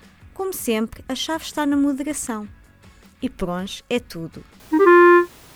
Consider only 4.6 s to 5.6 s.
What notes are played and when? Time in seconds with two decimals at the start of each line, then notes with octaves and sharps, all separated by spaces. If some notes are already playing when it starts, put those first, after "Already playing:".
4.72 D#4
4.79 G4
4.86 F4